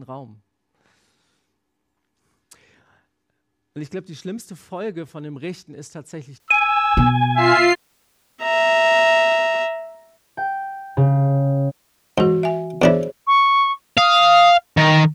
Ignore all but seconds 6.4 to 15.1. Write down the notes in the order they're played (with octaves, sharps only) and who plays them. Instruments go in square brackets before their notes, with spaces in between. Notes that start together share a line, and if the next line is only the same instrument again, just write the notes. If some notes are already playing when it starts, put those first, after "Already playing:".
[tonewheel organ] G#5 [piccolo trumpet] E6
[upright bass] B2
[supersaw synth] F4 C7 [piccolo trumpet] E5
[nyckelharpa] E5 A#5
[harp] G5
C#3
[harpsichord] G#2 [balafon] E3 F#4
[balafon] E5 G#5
[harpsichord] E2 D4 E4 [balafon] G#4 C5 C#5
[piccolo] C#6
[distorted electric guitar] F5 [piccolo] D#6
[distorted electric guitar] D#3 [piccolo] A#6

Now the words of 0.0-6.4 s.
Raum. Und ich glaube, die schlimmste Folge von dem Richten ist tatsächlich